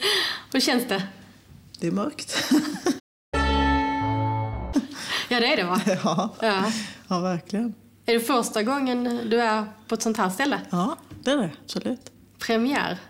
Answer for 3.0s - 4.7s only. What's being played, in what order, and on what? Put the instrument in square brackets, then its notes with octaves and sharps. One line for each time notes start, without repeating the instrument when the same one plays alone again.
[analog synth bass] C#2 [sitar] C#4 A4
[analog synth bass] A2
B1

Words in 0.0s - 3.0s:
Hur känns det? Det är mörkt.